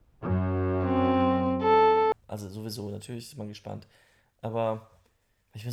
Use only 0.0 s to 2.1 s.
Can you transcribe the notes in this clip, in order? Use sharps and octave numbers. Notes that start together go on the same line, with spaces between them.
F#2
C4
A4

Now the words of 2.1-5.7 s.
Also sowieso, natürlich ist man gespannt. Aber ich mir